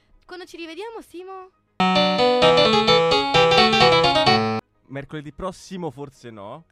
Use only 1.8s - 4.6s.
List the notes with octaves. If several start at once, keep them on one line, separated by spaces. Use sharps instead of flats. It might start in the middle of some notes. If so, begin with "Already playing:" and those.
Already playing: F#3
D4
B3
E3 D#4
D4
A3
G#4
E3 A4
C#4 G#4
E3 G4
G4
A3 F#4
G4
E3 F#4
E4
C#4 F4
D#4
A2 F#4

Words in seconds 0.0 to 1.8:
quando ci rivediamo, Simo?